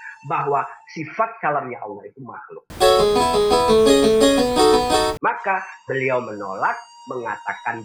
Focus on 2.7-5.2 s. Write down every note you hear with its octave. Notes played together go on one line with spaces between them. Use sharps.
F#4 A4 C#5 E5
G#3
B3 E4
G#3
B3 E4
A3
C#4 G#4 D#5
A3
C#4 G#4 D#5
B3
D#4 F#4 A4
B3
D#4 F#4 A4